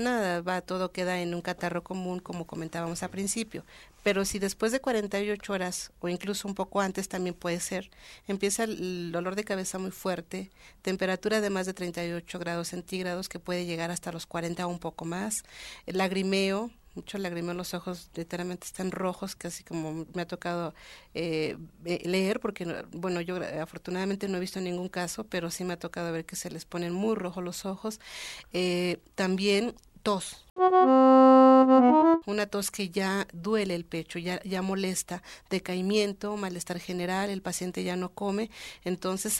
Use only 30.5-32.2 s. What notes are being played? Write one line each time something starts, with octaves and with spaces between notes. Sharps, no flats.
F#4
F#4
C4
C4
B3
D#4
E4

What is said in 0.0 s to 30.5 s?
nada, va todo queda en un catarro común como comentábamos al principio. Pero si después de 48 horas o incluso un poco antes también puede ser, empieza el dolor de cabeza muy fuerte, temperatura de más de 38 grados centígrados que puede llegar hasta los 40 o un poco más, el lagrimeo, mucho lagrimeo, los ojos literalmente están rojos, casi como me ha tocado eh, leer, porque, bueno, yo afortunadamente no he visto ningún caso, pero sí me ha tocado ver que se les ponen muy rojos los ojos. Eh, también tos,